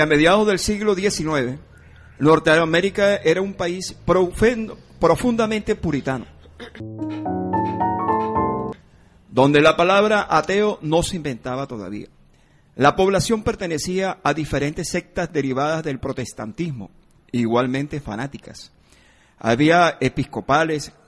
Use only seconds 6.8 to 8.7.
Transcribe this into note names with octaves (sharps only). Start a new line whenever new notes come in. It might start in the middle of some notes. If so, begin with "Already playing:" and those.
Already playing: A2
D#4
F#2 F#5
A2 A5
A2 F#5 A#5
C#6
A3 A5 C6
C2 A5 C6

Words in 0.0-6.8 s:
mediados del siglo XIX, Norteamérica era un país profundamente puritano,